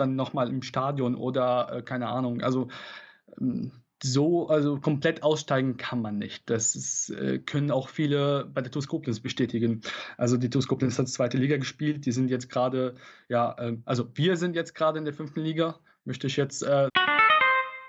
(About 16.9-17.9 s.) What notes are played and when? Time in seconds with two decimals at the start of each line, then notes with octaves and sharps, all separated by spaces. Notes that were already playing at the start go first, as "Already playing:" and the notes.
16.96 F#4
17.08 D4
17.19 A4
17.30 D#5
17.41 C5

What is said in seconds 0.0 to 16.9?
dann nochmal im Stadion oder äh, keine Ahnung. Also ähm, so, also komplett aussteigen kann man nicht. Das ist, äh, können auch viele bei der TuS Koblenz bestätigen. Also die TuS Koblenz hat zweite Liga gespielt. Die sind jetzt gerade, ja, äh, also wir sind jetzt gerade in der fünften Liga, möchte ich jetzt äh,